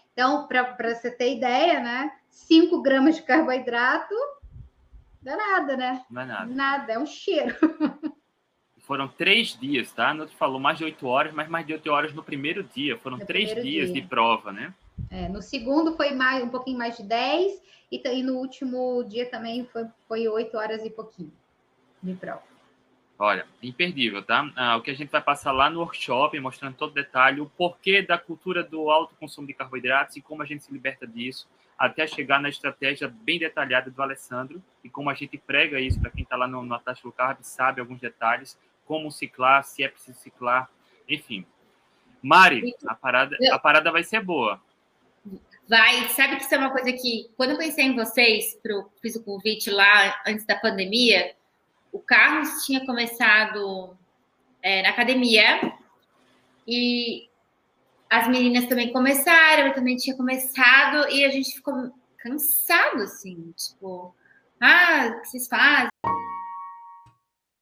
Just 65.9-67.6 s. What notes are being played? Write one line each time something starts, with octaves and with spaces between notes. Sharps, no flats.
A#5 C#6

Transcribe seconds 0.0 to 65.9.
Então, para você ter ideia, né? 5 gramas de carboidrato, não é nada, né? Não é nada. Nada, é um cheiro. Foram três dias, tá? Não te falou mais de oito horas, mas mais de oito horas no primeiro dia. Foram no três dias dia. de prova, né? É, no segundo foi mais, um pouquinho mais de dez, e, e no último dia também foi, foi oito horas e pouquinho de prova. Olha, imperdível, tá? Ah, o que a gente vai passar lá no workshop, mostrando todo detalhe, o porquê da cultura do alto consumo de carboidratos e como a gente se liberta disso, até chegar na estratégia bem detalhada do Alessandro e como a gente prega isso para quem está lá no, no Ataque Carb, sabe alguns detalhes, como ciclar, se é preciso ciclar, enfim. Mari, a parada, a parada vai ser boa. Vai, sabe que isso é uma coisa que, quando eu pensei em vocês, pro, fiz o convite lá antes da pandemia, o Carlos tinha começado é, na academia e as meninas também começaram, eu também tinha começado e a gente ficou cansado, assim, tipo, ah, o que vocês fazem?